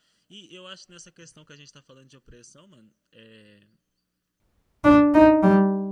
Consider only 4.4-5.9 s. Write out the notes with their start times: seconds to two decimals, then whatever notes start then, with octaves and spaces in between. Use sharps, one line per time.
4.85 D4
5.14 D#4
5.43 G3